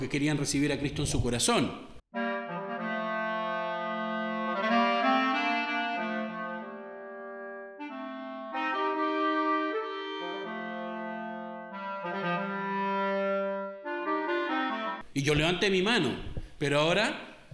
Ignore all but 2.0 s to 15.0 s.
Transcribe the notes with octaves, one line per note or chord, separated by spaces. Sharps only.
G3 A#3
F3
G3
A#3
F3 A3
F3
G3
A3
G3 A#3
A3 C4
A#3 D4
A#3 D4
F3 A3
F3 A3
G3 A#3
D4
A3 C4
C4 D#4
D#4 G4
D#4 G4
A4
D#4 G4
F3
G3
F3 A3
G3
F3
G3
F3
G3
D4 F4
D#4 G4
D4 F4
C4 D#4
A3 C4
G3